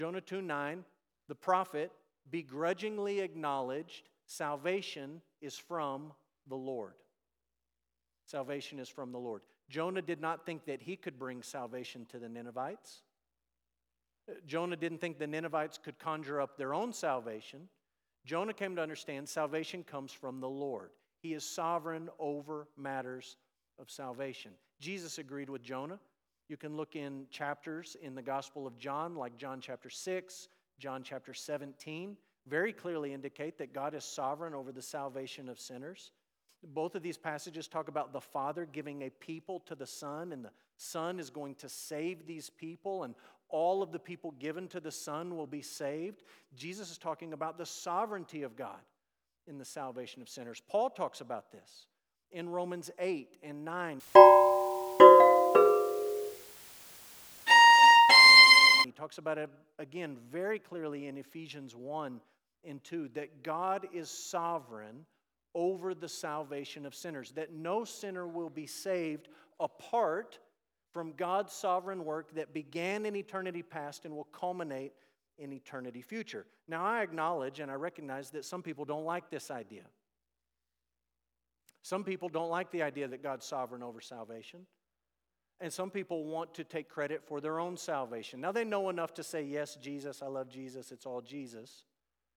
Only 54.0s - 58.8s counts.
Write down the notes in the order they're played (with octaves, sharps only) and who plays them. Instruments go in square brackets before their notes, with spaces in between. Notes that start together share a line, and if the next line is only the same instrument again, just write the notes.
[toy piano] F#4 D5 G5 A#5 B5
E4 F#4 B4 C5 D5 D#6
F5
G#4 B4
[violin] A#5
C6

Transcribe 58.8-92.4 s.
He talks about it again very clearly in Ephesians 1 and 2 that God is sovereign over the salvation of sinners, that no sinner will be saved apart from God's sovereign work that began in eternity past and will culminate in eternity future. Now, I acknowledge and I recognize that some people don't like this idea. Some people don't like the idea that God's sovereign over salvation. And some people want to take credit for their own salvation. Now, they know enough to say, Yes, Jesus, I love Jesus, it's all Jesus.